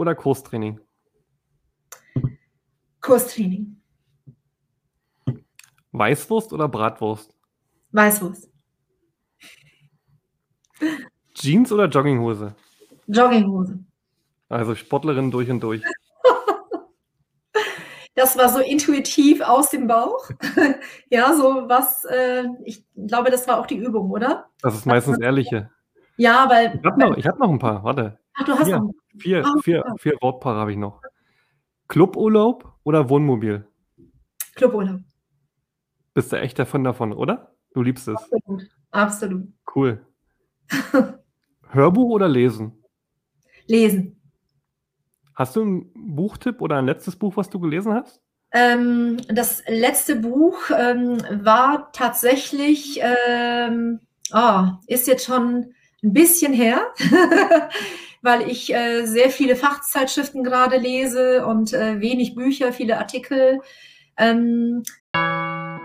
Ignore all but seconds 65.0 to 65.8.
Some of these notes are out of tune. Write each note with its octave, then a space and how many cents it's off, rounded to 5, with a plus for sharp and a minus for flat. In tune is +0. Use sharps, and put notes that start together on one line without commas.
E3 +0 C#5 +0